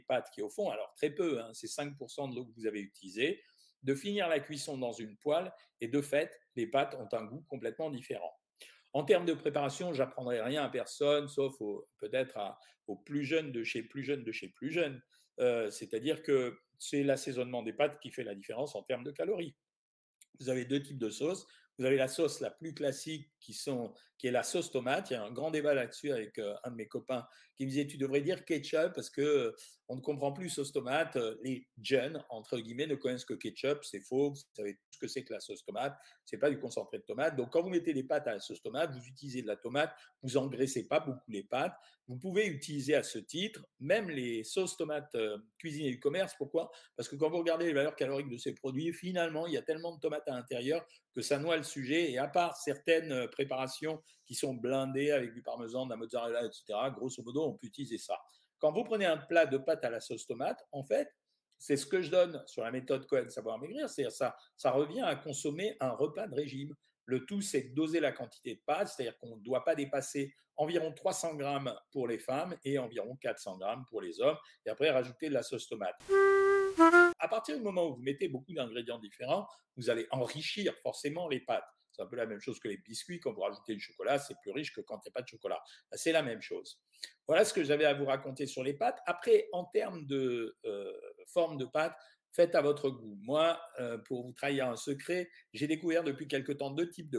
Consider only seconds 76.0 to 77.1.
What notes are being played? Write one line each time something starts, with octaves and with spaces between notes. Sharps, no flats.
G4
E4
F4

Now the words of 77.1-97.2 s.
À partir du moment où vous mettez beaucoup d'ingrédients différents, vous allez enrichir forcément les pâtes. C'est un peu la même chose que les biscuits. Quand vous rajoutez du chocolat, c'est plus riche que quand il n'y a pas de chocolat. C'est la même chose. Voilà ce que j'avais à vous raconter sur les pâtes. Après, en termes de euh, forme de pâte, faites à votre goût. Moi, euh, pour vous trahir un secret, j'ai découvert depuis quelque temps deux types de